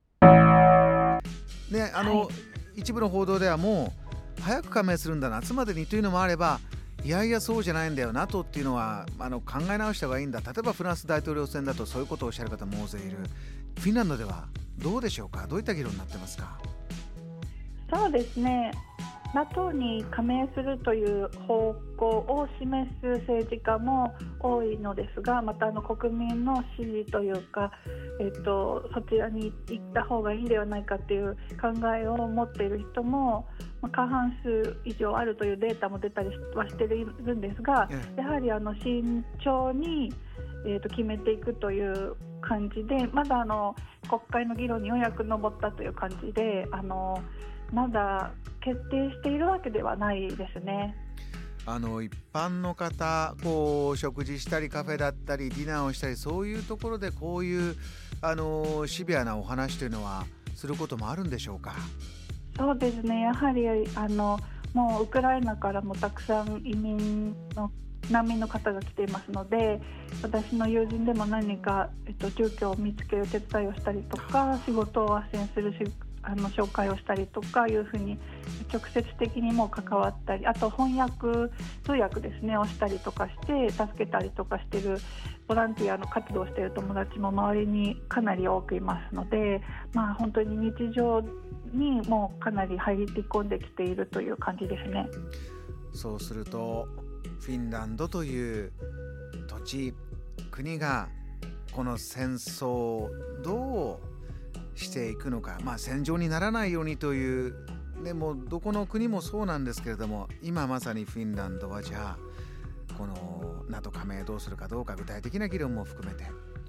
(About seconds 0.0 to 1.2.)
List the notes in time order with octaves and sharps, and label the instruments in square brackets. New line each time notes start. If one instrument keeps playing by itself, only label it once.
[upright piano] A1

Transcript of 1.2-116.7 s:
ねあのはい。一部の報道ではもう早く加盟するんだ夏までにというのもあれば いやいやそうじゃないんだよ NATO っていうのはあの考え直した方がいいんだ例えばフランス大統領選だとそういうことをおっしゃる方も大勢いる。フィンランドではどうでしょうか？どういった議論になってますか？そうですね。NATO に加盟するという方向を示す政治家も多いのですが、またあの国民の支持というか、えっと、そちらに行った方がいいんではないかという考えを持っている人も、まあ過半数以上あるというデータも出たりはしているんですが、えやはりあの慎重に、えー、と決めていくという感じでまだあの国会の議論にようやく上ったという感じであのまだ決定しているわけではないですね。あの一般の方こう食事したりカフェだったりディナーをしたりそういうところでこういうあのシビアなお話というのはすることもあるんでしょうか？そうですねやはりあのもうウクライナからもたくさん移民の難民の方が来ていますので私の友人でも何か、えっと、住居を見つける手伝いをしたりとか仕事を斡旋するしあの紹介をしたりとかいうふうに直接的にも関わったりあと翻訳通訳ですねをしたりとかして助けたりとかしてるボランティアの活動をしている友達も周りにかなり多くいますので、まあ、本当に日常にもうかなり入り込んできているという感じですね。そうするとフィンランドという土地国がこの戦争をどうしていくのかまあ戦場にならないようにという でもどこの国もそうなんですけれども今まさにフィンランドはじゃあこの NATO 加盟どうするかどうか具体的な議論も含めて